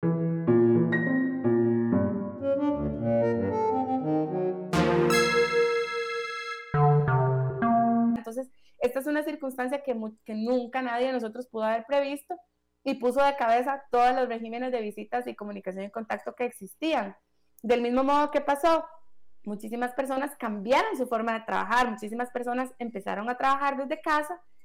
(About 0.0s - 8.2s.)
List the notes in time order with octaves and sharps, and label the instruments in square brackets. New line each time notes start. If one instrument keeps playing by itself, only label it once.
[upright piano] E3
A#2
E3
A#6
C4
A#2
G2
[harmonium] C#4
D4
D2
A#2
A#4
G2
A4
C4
C4
D#3
F#3
[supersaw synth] D#2 F3 [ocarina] A#4
[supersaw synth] E6 G#6 C7
[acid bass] D3
C3
A#3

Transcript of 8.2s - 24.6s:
Entonces, esta es una circunstancia que, que nunca nadie de nosotros pudo haber previsto y puso de cabeza todos los regímenes de visitas y comunicación y contacto que existían. Del mismo modo que pasó, muchísimas personas cambiaron su forma de trabajar, muchísimas personas empezaron a trabajar desde casa